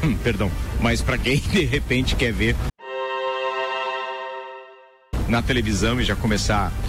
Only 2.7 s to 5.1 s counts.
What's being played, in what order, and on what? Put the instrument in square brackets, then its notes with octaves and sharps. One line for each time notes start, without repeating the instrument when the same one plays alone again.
[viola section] G4 C5 E5 A#5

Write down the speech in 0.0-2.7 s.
perdão, mas para quem de repente quer ver